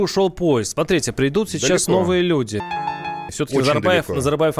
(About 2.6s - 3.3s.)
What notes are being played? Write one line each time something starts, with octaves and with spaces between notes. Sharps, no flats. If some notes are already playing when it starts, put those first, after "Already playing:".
Already playing: F3 A5
G#5
D3
A5
F3
G#5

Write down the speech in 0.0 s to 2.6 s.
ушел поезд? Смотрите, придут сейчас далеко. новые люди.